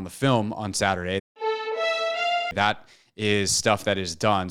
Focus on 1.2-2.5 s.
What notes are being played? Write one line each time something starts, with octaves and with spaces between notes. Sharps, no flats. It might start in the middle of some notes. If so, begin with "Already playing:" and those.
A4
E5
F5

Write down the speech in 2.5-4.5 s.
That is stuff that is done.